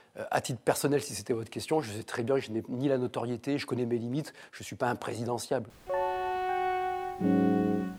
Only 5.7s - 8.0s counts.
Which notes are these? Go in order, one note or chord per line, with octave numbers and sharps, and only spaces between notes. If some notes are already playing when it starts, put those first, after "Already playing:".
F#4 C#5 A5
G5
G#2 F#3 C#4 F#4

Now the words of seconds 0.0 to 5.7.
euh, à titre personnel, si c'était votre question, je sais très bien que je n'ai ni la notoriété, je connais mes limites, je ne suis pas un présidentiable.